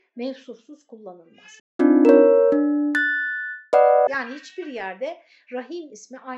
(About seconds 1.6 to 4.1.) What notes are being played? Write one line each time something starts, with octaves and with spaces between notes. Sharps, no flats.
C4 D4 D#4 F4
A#4 C#5
D4
F#6 A6
B4 D5 D#5 F#5